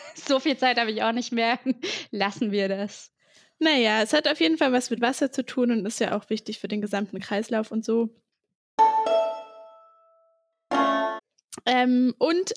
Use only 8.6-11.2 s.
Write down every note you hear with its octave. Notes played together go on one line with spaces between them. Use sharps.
A4
E5
A3 C#4 F4